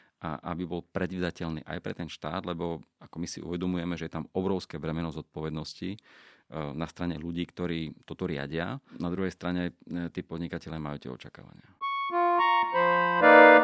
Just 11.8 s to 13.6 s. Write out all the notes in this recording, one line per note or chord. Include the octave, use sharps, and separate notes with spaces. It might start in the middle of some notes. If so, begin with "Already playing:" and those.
C#6
F4
A#5 C#6
F3 C5 B5
A#3 D#4 B4 D5 F5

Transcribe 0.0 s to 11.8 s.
a aby bol predvydateľný aj pre ten štát, lebo ako my si uvedomujeme, že je tam obrovské bremeno zodpovednosti na strane ľudí, ktorí toto riadia. Na druhej strane eh, tí podnikatelia majú tie očakávania.